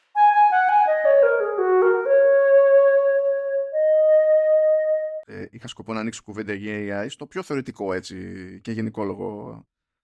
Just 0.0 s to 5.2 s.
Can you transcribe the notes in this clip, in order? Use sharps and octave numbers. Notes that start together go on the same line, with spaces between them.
G#5
G#5
F#5
G#5
D#5
C#5
A#4
G#4
F#4
A#4
C#5
D#5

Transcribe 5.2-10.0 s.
ε, είχα σκοπό να ανοίξω κουβέντα για AI στο πιο θεωρητικό έτσι και γενικόλογο